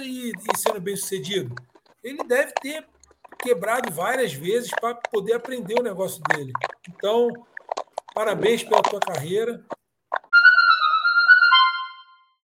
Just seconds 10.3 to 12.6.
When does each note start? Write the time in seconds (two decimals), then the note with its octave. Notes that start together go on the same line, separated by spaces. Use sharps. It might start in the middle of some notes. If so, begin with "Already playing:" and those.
10.33 F6
10.44 F#6
10.56 F6
10.69 E6
10.81 D#6
10.92 E6
11.04 F6
11.17 F6
11.28 F#6
11.41 F6
11.51 C6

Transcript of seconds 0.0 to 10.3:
e, e sendo bem sucedido. Ele deve ter quebrado várias vezes para poder aprender o negócio dele. Então, parabéns pela tua carreira,